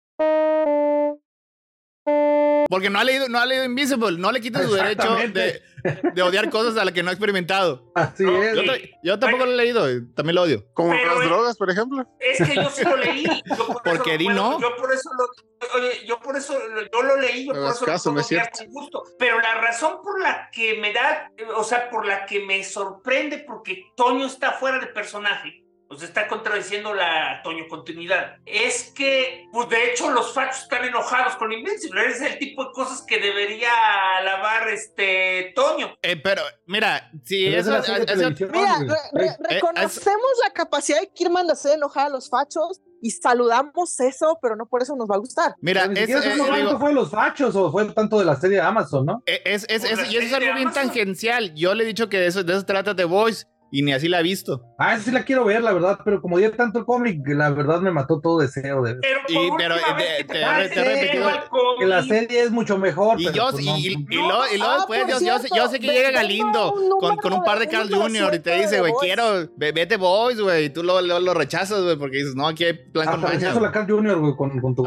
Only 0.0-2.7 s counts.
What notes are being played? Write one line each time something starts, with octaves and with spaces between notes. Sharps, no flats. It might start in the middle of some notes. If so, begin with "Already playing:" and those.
D#4
D4
D4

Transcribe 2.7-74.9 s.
Porque no ha leído, no ha leído Invisible. No le quites su derecho de, de odiar cosas a las que no ha experimentado. Así No, es. Yo, Sí. ta- yo tampoco lo he leído. y También lo odio. Como las drogas, por ejemplo. Es que yo sí lo leí. Yo por Porque bueno, no. Yo por eso lo, oye, yo por eso lo- yo lo leí, yo por eso caso, lo es puedo con gusto. Pero la razón por la que me da, eh, o sea, por la que me sorprende, porque Toño está fuera de personaje. Pues está contradiciendo la Toño continuidad. Es que, pues de hecho, los fachos están enojados con Invincible. Es el tipo de cosas que debería alabar este Toño. Eh, pero, mira, si Pero es eso. la televisión, Mira, re- re- Eh, reconocemos la capacidad de Kirman de hacer enojar a los fachos y saludamos eso, pero no por eso nos va a gustar. mira, es, es- sabemos digo, fue de los fachos o fue tanto de la serie de Amazon, ¿no? Eh, Es, es, Pues es- y eso es algo bien tangencial. Yo le he dicho que de eso, de eso trata The Voice. Y ni así la ha visto. Ah, sí la quiero ver, la verdad, pero como di tanto el cómic, la verdad me mató todo deseo de ver. Pero, Y- eh, te- he repetido. Que la serie es mucho mejor. Y pero yo, pues y, no, y- y no. luego, y luego Ah, después, por yo, yo sé, yo sé que llega Galindo con, con un par de Carl Jr. y te dice, güey, quiero, ve- vete boys, güey, y tú lo, lo, lo rechazas, güey, porque dices, no, aquí hay plan con Hasta maña. rechazo la Carl Jr., güey, con, con tu.